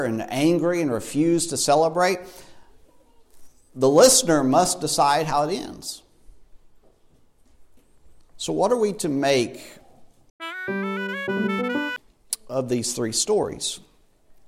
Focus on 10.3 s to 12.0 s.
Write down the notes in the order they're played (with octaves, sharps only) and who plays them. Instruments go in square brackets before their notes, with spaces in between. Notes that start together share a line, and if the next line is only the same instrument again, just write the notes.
[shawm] E4
F#4
[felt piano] G3 [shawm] G4
[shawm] A4
B4
B4
C#5
[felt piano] G3 [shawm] B4
[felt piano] A3
G3
[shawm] A4
[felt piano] B3
[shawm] A4
B4
[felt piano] D4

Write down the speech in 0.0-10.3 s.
and angry and refuse to celebrate? The listener must decide how it ends. So, what are we to make